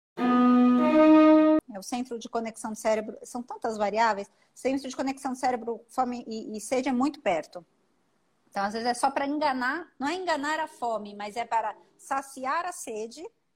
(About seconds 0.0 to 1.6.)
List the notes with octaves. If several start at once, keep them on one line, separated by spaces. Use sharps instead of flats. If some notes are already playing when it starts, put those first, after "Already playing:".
B3
D#4